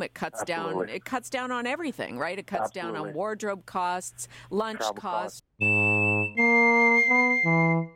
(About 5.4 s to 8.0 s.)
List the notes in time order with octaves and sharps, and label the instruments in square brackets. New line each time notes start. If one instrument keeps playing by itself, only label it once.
[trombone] G#2 [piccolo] E7
[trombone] A#3 [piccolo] C7
[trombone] B3
E3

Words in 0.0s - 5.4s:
It cuts Absolutely. down. It cuts down on everything, right? It cuts Absolutely. down on wardrobe costs, lunch travel costs, costs.